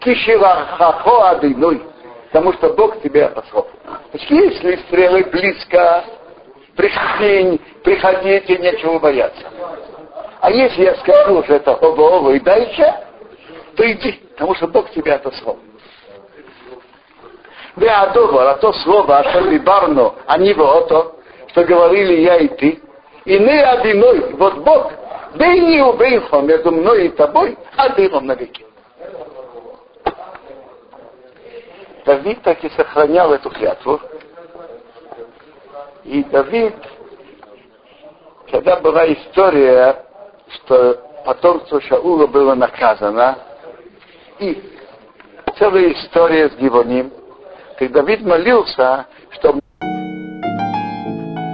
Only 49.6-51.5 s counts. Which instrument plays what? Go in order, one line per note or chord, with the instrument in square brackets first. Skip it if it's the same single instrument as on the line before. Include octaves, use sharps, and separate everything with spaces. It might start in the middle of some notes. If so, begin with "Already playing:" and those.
[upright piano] D#3 F#3 A3 [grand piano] F#5
[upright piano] A2 F#3 A#3 D4 [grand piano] F5
[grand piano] G5
G#5
[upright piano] C#3 E3 A3
[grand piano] F#5